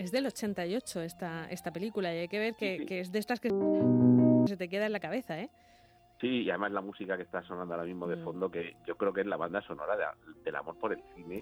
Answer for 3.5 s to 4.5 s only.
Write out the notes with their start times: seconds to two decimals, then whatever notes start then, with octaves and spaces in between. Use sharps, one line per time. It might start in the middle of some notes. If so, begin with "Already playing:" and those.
Already playing: G3
3.61 D#4
3.80 B2
4.00 B2
4.18 D#4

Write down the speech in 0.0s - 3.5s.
Es del 88 esta, esta película y hay que ver que, es de estas que